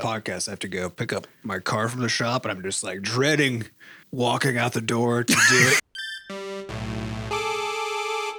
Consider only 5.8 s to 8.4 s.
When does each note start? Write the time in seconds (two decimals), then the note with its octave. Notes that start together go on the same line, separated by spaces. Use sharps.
5.95 G6 A6
6.30 G3
6.69 B1 A2
7.31 G#4 A4 D6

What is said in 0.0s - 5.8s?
podcast, I have to go pick up my car from the shop, and I'm just like dreading walking out the door to do it.